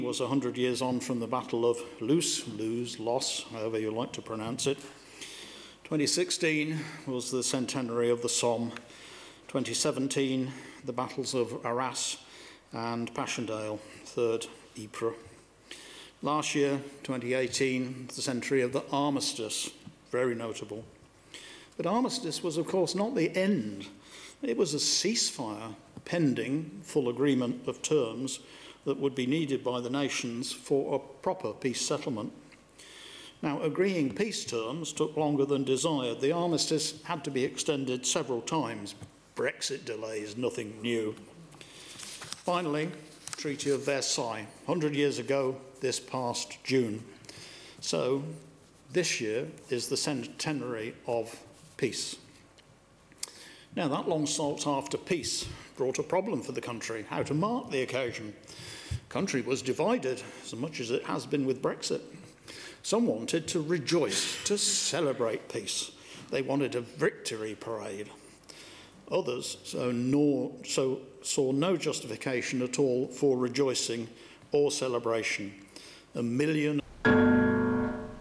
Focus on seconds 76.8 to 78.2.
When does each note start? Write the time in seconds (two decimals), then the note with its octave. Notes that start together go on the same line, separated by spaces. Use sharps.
77.05 G1 B2 A3 F6 G#6